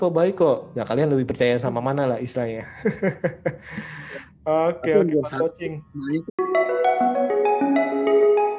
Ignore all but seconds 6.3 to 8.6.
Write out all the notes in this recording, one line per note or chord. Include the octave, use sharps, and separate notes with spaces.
F#4
E5
B4
F#5
B3
C#5
G#4
G#5
C#4
E5
G#4
G#4
G#4
G#5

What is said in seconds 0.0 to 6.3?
kok baik kok. Ya kalian lebih percaya sama mana lah istilahnya. Oke oke Mas Coaching.